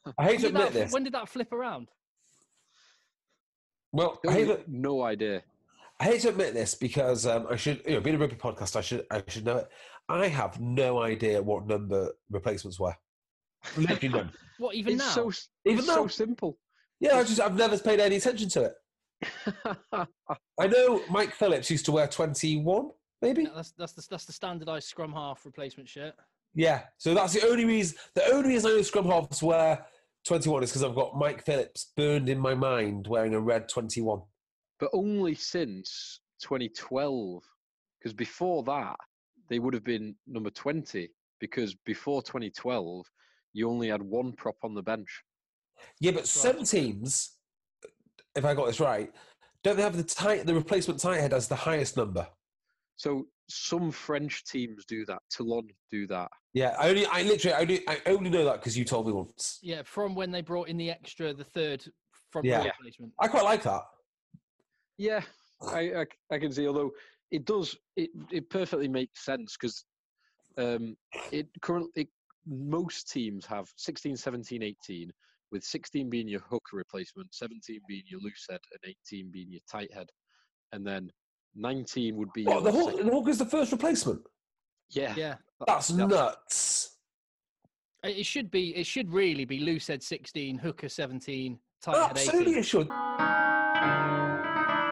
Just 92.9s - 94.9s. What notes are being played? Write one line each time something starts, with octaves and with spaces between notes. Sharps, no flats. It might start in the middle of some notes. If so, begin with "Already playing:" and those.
Already playing: B3 C#4
C#4 D#4
E4
G2 D3 F#3 D#4 F4
E4
D#4
D4 E4